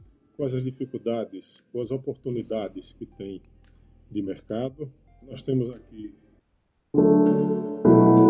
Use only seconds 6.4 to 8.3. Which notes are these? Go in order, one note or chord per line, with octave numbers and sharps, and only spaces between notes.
D3 F#3 A3
B2 F#3 A3 E4 F#4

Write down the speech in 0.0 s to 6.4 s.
quais as dificuldades, quais as oportunidades que tem de mercado. Nós temos aqui